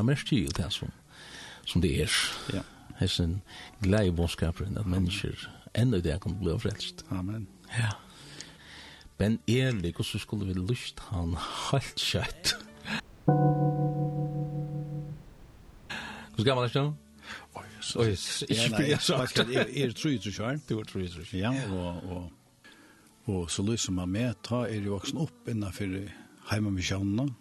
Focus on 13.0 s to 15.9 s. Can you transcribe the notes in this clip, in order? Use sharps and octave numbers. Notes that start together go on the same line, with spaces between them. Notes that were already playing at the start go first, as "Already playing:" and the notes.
D3 F#3 D#4 B4 C5 F#5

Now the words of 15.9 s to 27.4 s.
Hvordan gammel er det? Oi, så ikke blir jeg sagt. Jeg er tru i trusjøren. Du er tru i trusjøren. Ja, og, og, og så lyser man med, ta er jo voksen opp innenfor heimamisjonene